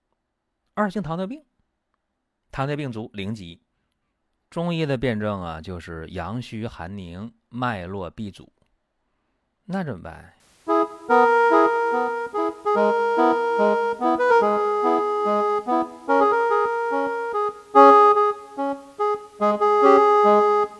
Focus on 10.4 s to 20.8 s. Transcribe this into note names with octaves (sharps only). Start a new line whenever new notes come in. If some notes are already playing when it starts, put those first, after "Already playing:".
E4 G#4
B3 A#4
E4 G#4
B3
E4 G#4
G#4
G#3 A#4
B3 E4
G#3
B3 E4
B4
A#4
G#3 G#4
B3 E4
G#3
B3 E4
C#4 A#4
G#4
A#4
G#4
C#4
G#4
C#4 G#4
G#4
C#4
G#4
G#3 G#4
G#4
C#4 G4
G#3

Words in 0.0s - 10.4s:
二型糖尿病，糖尿病足零级。中医的辩证啊，就是阳虚寒凝，脉络闭阻。那怎么办？